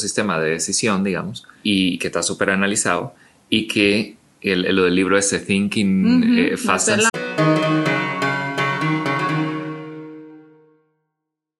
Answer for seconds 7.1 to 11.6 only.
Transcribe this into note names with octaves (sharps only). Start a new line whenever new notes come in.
F#3 B3
D#3 G#3
F#3
D#3
C#3 F#3
C#3
C#3 F#3
D#3
C#3 F#3
F#3
D#3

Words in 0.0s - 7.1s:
sistema de decisión, digamos, y que está súper analizado y que el, lo del libro ese Thinking eh, Fast and Slow.